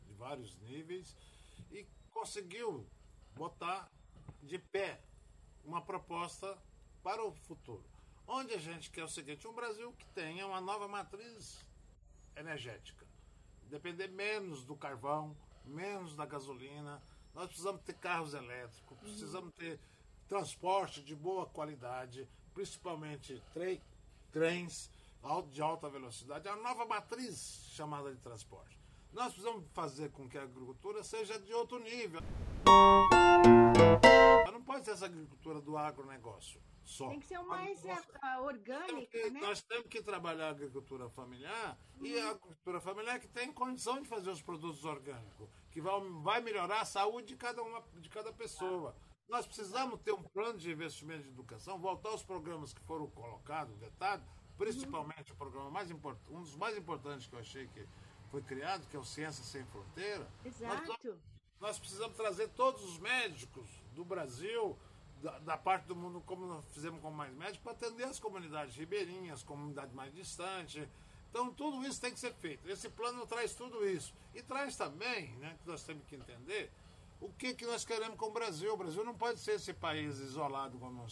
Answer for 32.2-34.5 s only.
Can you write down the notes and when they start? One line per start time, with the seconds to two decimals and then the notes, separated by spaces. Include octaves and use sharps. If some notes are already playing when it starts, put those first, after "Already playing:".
32.67 G3 A#5 C#6
33.12 F4 F5 A5
33.44 A#2
33.75 G#2 E3
34.03 C4 A#4 C5 E5 A#5 B6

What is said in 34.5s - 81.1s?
Ela não pode ser essa agricultura do agronegócio só. Tem que ser mais uh, orgânica, que, né? Nós temos que trabalhar a agricultura familiar uhum. e a agricultura familiar que tem condição de fazer os produtos orgânicos, que vai, vai melhorar a saúde de cada, uma, de cada pessoa. Nós precisamos ter um plano de investimento de educação, voltar aos programas que foram colocados, vetados, principalmente o programa mais importante, um dos mais importantes que eu achei que foi criado, que é o Ciência Sem Fronteira. Exato. Nós, nós precisamos trazer todos os médicos do Brasil, da, da, parte do mundo, como nós fizemos com mais médicos, para atender as comunidades ribeirinhas, comunidades mais distantes. Então, tudo isso tem que ser feito. Esse plano traz tudo isso. E traz também, né, que nós temos que entender, o que, que nós queremos com o Brasil. O Brasil não pode ser esse país isolado como nós